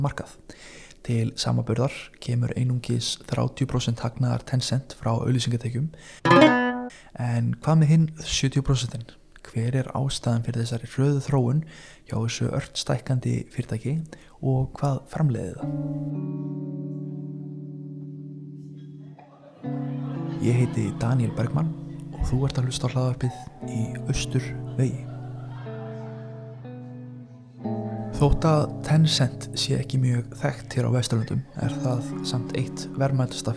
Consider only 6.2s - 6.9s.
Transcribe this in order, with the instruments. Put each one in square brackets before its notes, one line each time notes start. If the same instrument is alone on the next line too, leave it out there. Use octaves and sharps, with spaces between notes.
[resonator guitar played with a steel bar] E3
F3
C#4
D#4
B3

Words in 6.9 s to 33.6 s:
en hvað með hinn 70%? Hver er ástæðan fyrir þessari röðu þróun hjá þessu ört stækandi fyrirtæki og hvað framleiði það? Ég heiti Daniel Bergmann og þú ert að hlusta á hlaðarpið í Östur vegi. Þótt að Tencent sé ekki mjög þekkt hér á Vesturlundum er það samt eitt verðmæntasta